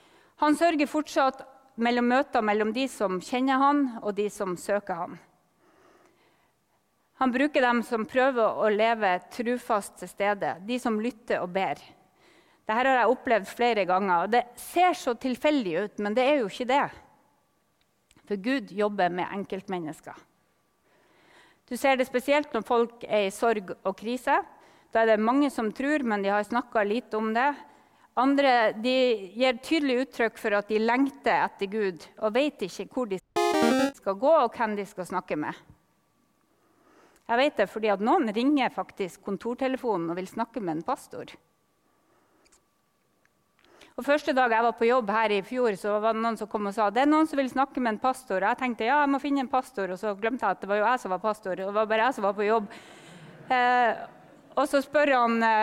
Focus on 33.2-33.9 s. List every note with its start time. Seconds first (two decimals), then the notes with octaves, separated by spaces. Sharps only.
33.36 F4 G#4
33.54 D#4 G4
33.62 A#3
33.71 C4
33.79 C#4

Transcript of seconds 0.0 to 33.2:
Han sørger fortsatt mellom møter mellom de som kjenner han, og de som søker han. Han bruker dem som prøver å leve trufast til stede, de som lytter og ber. Dette har jeg opplevd flere ganger. og Det ser så tilfeldig ut, men det er jo ikke det. For Gud jobber med enkeltmennesker. Du ser det spesielt når folk er i sorg og krise. Da er det mange som tror, men de har snakka lite om det. Andre gir tydelig uttrykk for at de lengter etter Gud og vet ikke hvor de